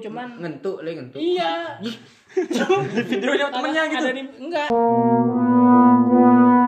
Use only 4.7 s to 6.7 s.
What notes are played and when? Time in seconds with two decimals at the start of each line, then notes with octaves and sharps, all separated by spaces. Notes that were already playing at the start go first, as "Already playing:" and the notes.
Already playing: A#3
4.89 B2
5.29 A#2 B3
5.70 A#2
6.10 A#2 B3